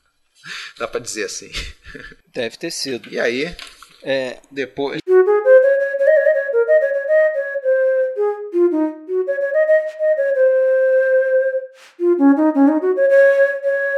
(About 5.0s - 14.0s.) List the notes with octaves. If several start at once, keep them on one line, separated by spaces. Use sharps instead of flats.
F#4
G#4
C5
C#5
C#5
C#5
D#5
C#5
D#5
C#5
A#4
D#5
C#5
C#5
D#5
C#5
C5
G#4
F4
D#4
F#4
C#5
C#5
D#5
D#5
D#5
C#5
C5
F4
C#4
D#4
C#4
D#4
F#4
C#5
C#5
C#5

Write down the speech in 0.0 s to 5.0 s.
Dá para dizer assim. Deve ter sido. E aí? É, depois.